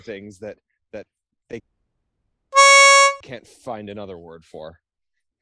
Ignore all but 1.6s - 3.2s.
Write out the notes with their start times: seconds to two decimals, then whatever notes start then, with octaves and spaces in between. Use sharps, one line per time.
2.55 C#5